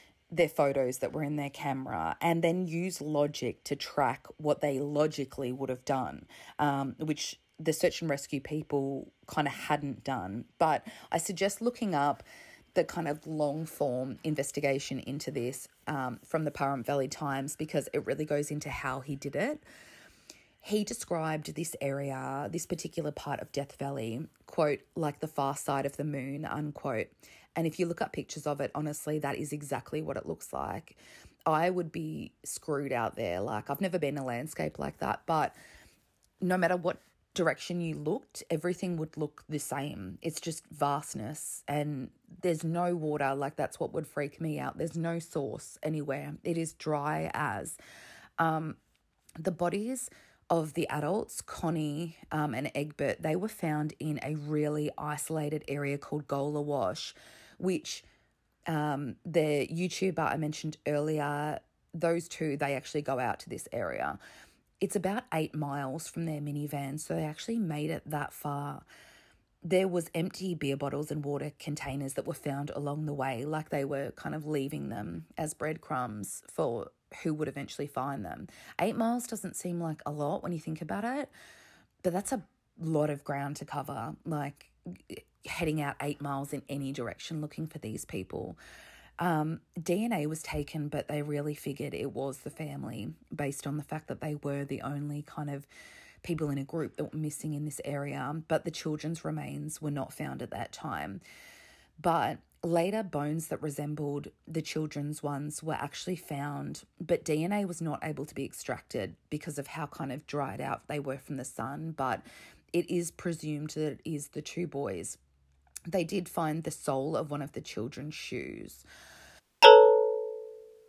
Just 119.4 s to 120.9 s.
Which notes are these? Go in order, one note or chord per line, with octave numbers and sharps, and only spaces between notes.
A4 B4 C#5 A5 A#5